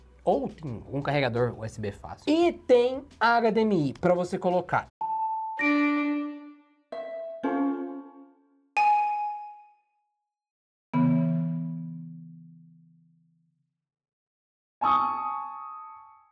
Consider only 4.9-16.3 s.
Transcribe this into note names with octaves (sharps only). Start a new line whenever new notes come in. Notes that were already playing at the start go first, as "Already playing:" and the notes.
A5
D4 A#6 D7
E5
C#4 F4 A4 C5
G#5
C#3 E3 B3
G#5 A5 C#6 D#6 E6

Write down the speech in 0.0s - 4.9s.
ou tem um carregador USB fácil. E tem HDMI para você colocar.